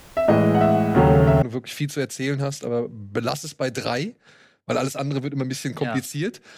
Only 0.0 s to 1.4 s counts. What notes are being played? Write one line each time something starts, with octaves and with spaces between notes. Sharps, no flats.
E5
A2 E3 G#3 D#5
F#5
E5
D#2 C#3 F#3 A3
E5